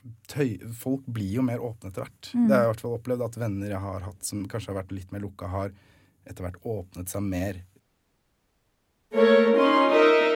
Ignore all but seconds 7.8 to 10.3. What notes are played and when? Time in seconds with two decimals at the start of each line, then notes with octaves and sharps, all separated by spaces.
9.15 A3 A#3 A4 A#4 C#5
9.56 C#4 D#4 F4 C6
9.90 D#4 A#4 E5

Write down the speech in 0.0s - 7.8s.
tøy, Folk blir jo mer åpne etter hvert. Det har jeg i hvert fall opplevd at venner jeg har hatt som kanskje har vært litt mer lukka, har etter hvert åpnet seg mer.